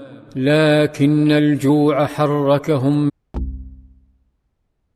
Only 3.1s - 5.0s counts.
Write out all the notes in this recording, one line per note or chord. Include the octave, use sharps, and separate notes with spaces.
G1 C2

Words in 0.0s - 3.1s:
لكن الجوع حركهم